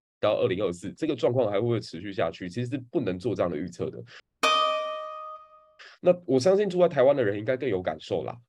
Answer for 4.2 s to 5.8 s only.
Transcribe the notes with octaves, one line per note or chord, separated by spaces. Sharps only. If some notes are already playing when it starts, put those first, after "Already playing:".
D#5 D6